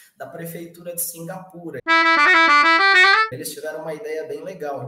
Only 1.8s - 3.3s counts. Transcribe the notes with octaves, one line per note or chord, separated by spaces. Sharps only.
E4
E4
D4
F#4
E4
D4
E4
G4
F#4
G4
A4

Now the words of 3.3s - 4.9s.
Eles tiveram uma ideia bem legal.